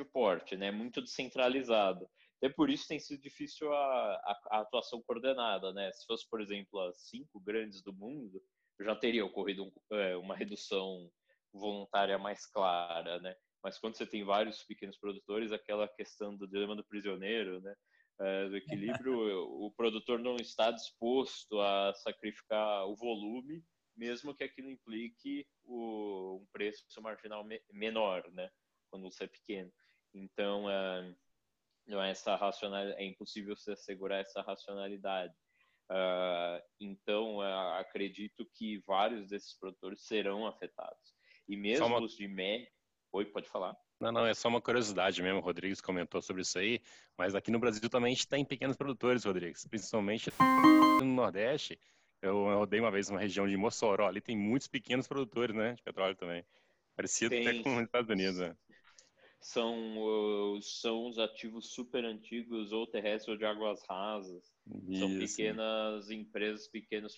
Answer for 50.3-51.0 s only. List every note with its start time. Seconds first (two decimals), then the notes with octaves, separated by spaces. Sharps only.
50.40 C4 C6
50.58 C#6
50.63 D#4 C6
50.82 C6